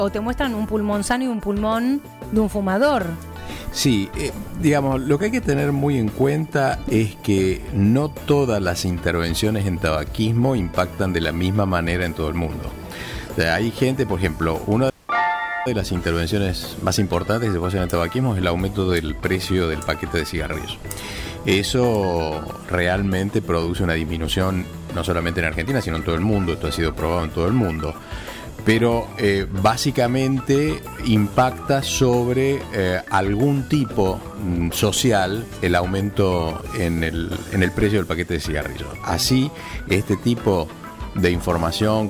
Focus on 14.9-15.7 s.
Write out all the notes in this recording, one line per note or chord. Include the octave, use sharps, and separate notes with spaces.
F5 A5 A#5 D6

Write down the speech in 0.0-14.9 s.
O te muestran un pulmón sano y un pulmón de un fumador. Sí, eh, digamos, lo que hay que tener muy en cuenta es que no todas las intervenciones en tabaquismo impactan de la misma manera en todo el mundo. Hay gente, por ejemplo, una